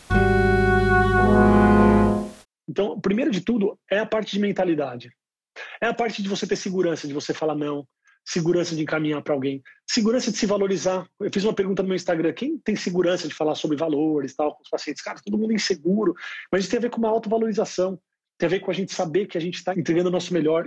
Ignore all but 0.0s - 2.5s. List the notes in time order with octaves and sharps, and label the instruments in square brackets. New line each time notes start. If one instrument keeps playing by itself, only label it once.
[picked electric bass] G#1 G3 [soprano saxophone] F#4
[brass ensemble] B2 F3 G#3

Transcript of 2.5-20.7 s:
Então, primeiro de tudo é a parte de mentalidade. É a parte de você ter segurança, de você falar não, segurança de encaminhar para alguém, segurança de se valorizar. Eu fiz uma pergunta no meu Instagram: quem tem segurança de falar sobre valores tal com os pacientes? Cara, todo mundo inseguro, mas isso tem a ver com uma autovalorização. Tem a ver com a gente saber que a gente está entregando o nosso melhor